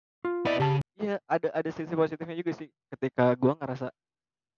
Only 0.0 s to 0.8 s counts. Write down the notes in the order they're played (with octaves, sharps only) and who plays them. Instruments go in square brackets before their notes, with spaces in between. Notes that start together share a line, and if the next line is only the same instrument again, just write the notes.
[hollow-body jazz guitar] F4
[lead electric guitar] B3 D#5 [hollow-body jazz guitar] E4 D5
[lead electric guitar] C#3 [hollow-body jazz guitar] G4 A5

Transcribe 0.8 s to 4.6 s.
Iya ada ada sisi positifnya juga sih ketika gua ngerasa